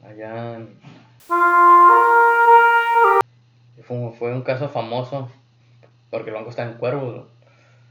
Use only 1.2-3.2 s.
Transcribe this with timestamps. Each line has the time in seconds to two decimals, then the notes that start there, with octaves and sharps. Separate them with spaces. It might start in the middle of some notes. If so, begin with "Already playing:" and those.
1.31 F4
1.89 A#4
2.47 A#4
2.96 A#4
3.04 G4